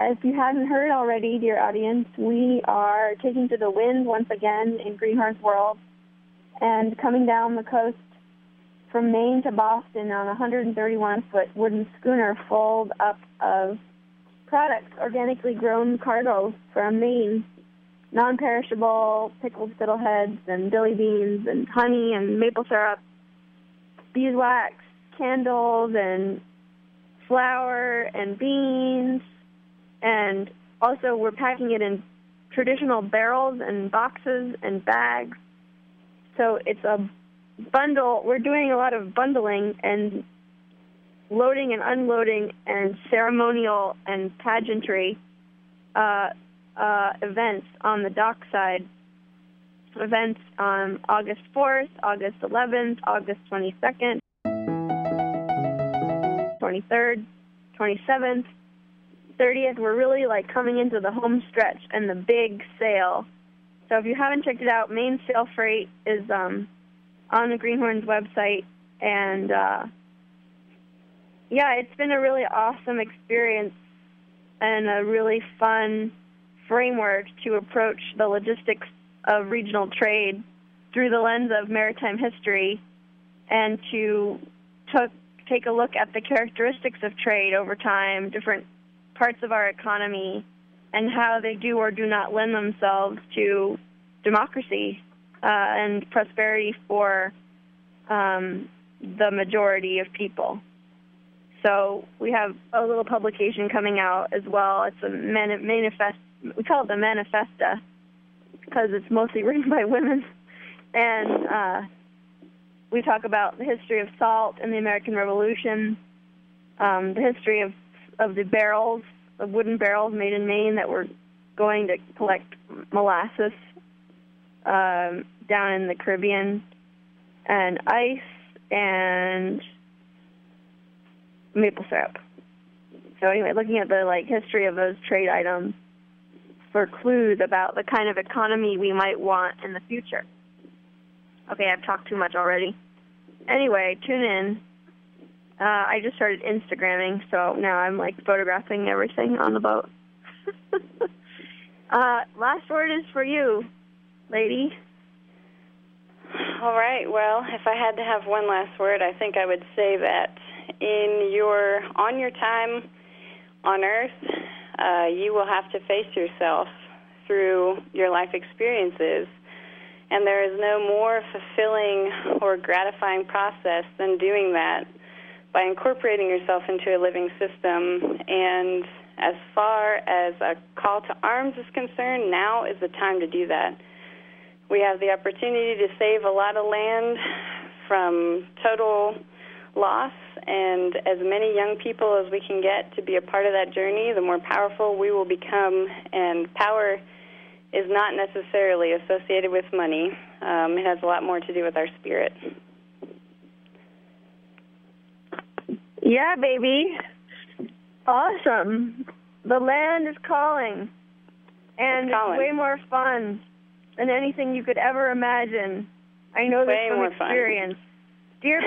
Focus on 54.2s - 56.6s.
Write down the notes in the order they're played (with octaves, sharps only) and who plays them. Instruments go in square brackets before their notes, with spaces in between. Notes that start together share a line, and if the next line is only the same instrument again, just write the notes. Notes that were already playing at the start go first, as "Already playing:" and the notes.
[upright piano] A2 E5
E3
E3 F#5
E5
E3
F#5
E3 E5
F#5
C#3
E5
C#3 E5
F#5
E3
E5
F#3 F#5
E5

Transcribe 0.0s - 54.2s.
if you haven't heard already, dear audience, we are taking to the wind once again in Greenhorn's World and coming down the coast from Maine to Boston on a 131-foot wooden schooner full up of products, organically grown cargo from Maine, non-perishable pickled fiddleheads and dilly beans and honey and maple syrup, beeswax, candles and flour and beans, and also we're packing it in traditional barrels and boxes and bags. So it's a bundle. We're doing a lot of bundling and loading and unloading and ceremonial and pageantry uh, uh, events on the dock side. Events on August 4th, August 11th, August 22nd,